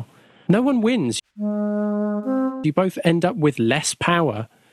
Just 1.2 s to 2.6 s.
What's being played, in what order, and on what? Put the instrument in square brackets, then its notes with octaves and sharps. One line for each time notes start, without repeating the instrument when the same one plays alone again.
[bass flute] G#3
C4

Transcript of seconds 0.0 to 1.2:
Mm. No one wins.